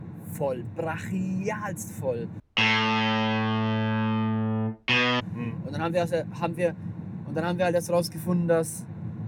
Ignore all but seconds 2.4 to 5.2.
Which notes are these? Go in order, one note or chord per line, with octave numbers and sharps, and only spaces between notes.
A2
B2